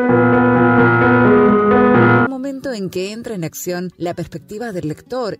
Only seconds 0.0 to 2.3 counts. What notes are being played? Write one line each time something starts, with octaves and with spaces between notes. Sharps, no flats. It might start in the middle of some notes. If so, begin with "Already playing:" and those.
Already playing: B3 B4
A#2
B3
A#2
A#2
B3
G#3
G#3
B3
A#2